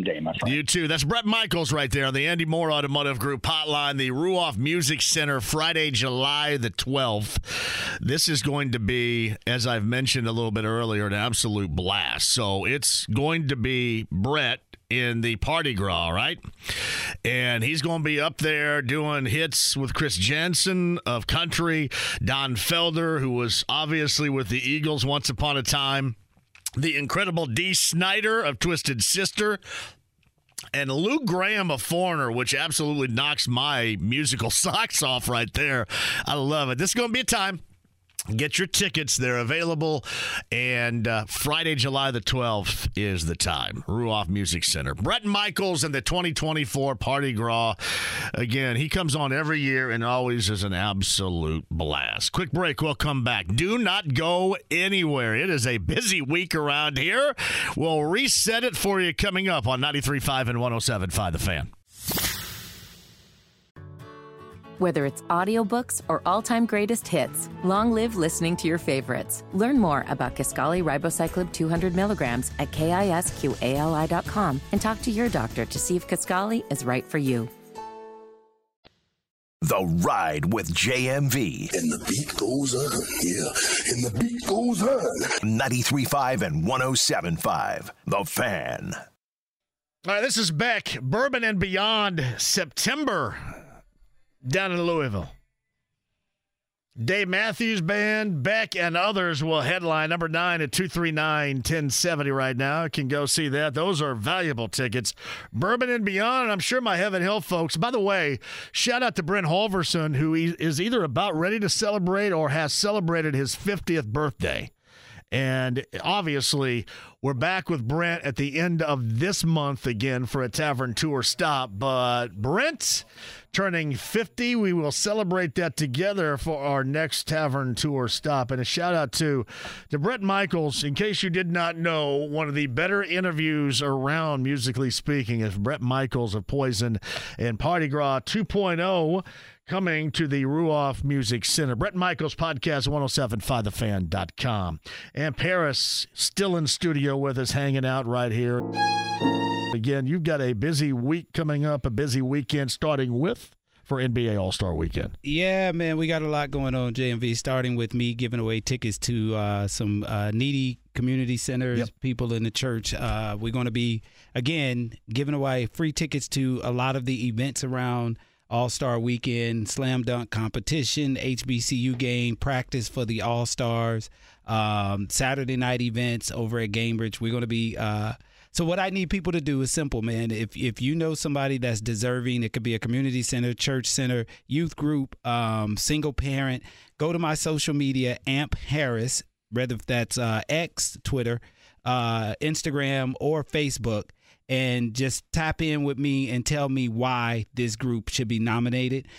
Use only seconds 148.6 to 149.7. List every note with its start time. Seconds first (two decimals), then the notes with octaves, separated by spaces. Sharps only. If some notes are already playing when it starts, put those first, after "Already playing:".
Already playing: A2 F3 A#3 C#4
148.75 G#5
149.19 A2 F3 A#3 C#4 A#5